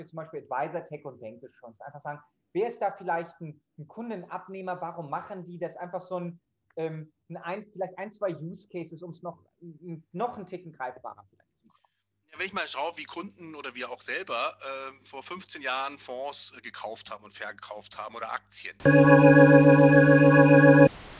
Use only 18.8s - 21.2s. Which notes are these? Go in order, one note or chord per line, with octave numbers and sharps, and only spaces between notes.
D3 C#4 B4 C#5 G#5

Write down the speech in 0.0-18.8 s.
ihr zum Beispiel Advisor, Tech und Bankbeschutz, einfach sagen, wer ist da vielleicht ein, ein Kundenabnehmer, warum machen die das? Einfach so ein, ähm, ein vielleicht ein, zwei Use Cases, um es noch, noch einen Ticken greifbarer vielleicht ja, wenn ich mal schaue, wie Kunden oder wir auch selber äh, vor 15 Jahren Fonds äh, gekauft haben und verkauft haben oder Aktien.